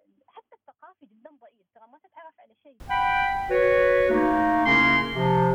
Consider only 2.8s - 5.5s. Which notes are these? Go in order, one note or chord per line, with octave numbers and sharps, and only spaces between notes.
F#5 G5 B5
F#4 B4 C#5
A3 A#3 D#4
C#3 A#3 C#4 E4 A#4 C6
C3 F3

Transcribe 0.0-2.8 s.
حتى الثقافي جدا ضئيل. ترى ما تتعرف على شيء.